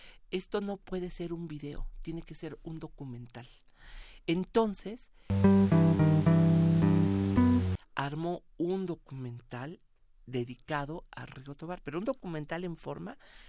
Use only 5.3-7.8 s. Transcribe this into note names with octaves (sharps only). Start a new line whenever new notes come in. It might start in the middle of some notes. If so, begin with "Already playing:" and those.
Already playing: G2
G3
G2 E3
D#3
G2 E3
G2
F#2 B3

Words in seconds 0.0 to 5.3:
esto no puede ser un video, tiene que ser un documental. Entonces